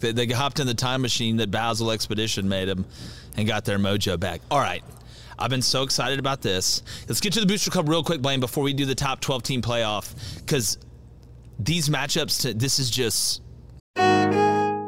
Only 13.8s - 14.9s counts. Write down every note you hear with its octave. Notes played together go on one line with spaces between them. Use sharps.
G#2 D#3 A#3 F#4
G#4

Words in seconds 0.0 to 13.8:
They, they hopped in the time machine that Basil Exposition made them, and got their mojo back. All right. I've been so excited about this. Let's get to the Booster Club real quick, Blaine, before we do the top 12 team playoff. Because these matchups, to, this is just,